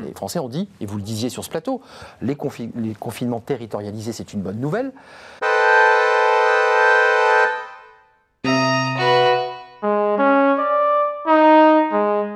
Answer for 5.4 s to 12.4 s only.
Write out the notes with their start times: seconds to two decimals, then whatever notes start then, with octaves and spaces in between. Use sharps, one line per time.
5.42 A4 B4 C5 D#5 G5 A5
8.45 C3 E5 A#5 D#6
8.97 F#4 B4
9.83 G#3
10.18 C#4
10.59 D5
11.27 D#4
11.92 G#3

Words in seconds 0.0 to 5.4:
les Français ont dit, et vous le disiez sur ce plateau, les, les confinements territorialisés, c'est une bonne nouvelle.